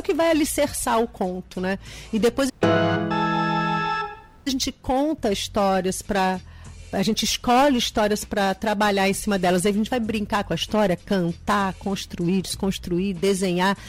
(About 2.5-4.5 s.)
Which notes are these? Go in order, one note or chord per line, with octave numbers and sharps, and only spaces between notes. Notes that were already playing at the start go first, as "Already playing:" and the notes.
G#2 E3 F3 G#3 F#5
G#4 A5 E6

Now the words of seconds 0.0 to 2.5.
que vai alicerçar o conto, né? E depois